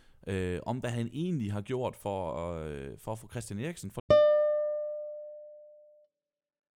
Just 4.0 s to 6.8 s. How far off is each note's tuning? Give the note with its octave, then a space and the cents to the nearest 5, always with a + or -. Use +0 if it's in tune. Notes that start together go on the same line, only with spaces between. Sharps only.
D5 +35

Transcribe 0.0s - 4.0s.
øh, om hvad han egentlig har gjort for, øh, for at få Christian Eriksen, for